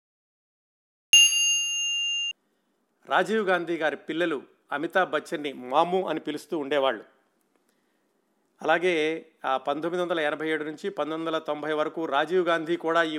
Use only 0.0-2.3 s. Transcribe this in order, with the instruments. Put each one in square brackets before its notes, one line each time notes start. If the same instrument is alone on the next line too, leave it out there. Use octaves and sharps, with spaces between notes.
[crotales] F7